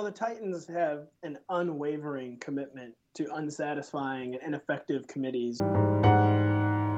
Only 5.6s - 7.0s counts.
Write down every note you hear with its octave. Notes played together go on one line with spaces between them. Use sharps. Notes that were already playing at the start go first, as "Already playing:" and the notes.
Already playing: G#2 E3 G3
G#2
G#2 F#5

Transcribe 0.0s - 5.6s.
the Titans have an unwavering commitment to unsatisfying and ineffective committees.